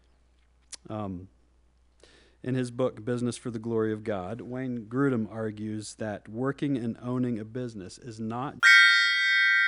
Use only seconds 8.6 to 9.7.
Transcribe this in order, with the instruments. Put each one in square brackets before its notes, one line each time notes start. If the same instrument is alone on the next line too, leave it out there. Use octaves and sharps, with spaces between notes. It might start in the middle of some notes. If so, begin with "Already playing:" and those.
[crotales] F6 G6 A#6 B6 C#7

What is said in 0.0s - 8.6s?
Um, In his book, Business for the Glory of God, Wayne Grudem argues that working and owning a business is not